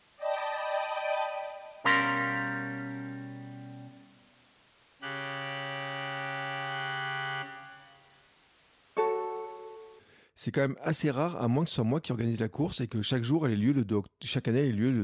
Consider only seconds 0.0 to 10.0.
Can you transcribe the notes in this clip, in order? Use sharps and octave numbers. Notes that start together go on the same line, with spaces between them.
D5 D#5 G5 A5 B5 D#6
B2 G3 C#4 A#4 F5 C6
C#3 G4 F#6
F#4 A4 C#5